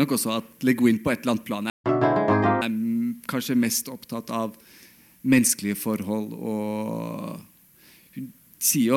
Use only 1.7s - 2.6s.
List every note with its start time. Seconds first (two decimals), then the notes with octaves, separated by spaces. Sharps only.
1.86 B2 D3 E5
2.01 D3 G#3 E4 C5
2.16 G#3
2.28 G#2 C4 G#4 C5
2.42 A#3 F4 G4 D#5